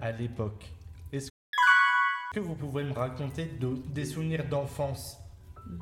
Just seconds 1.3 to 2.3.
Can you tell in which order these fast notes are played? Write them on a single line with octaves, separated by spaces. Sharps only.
G#6 B5 F#6 C#6